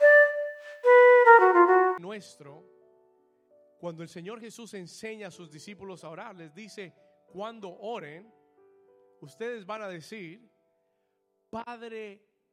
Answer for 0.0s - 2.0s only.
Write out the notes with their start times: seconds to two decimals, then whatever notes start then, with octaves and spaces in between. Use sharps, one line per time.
0.01 D5
0.84 B4
1.25 A#4
1.40 F#4
1.54 F4
1.67 F#4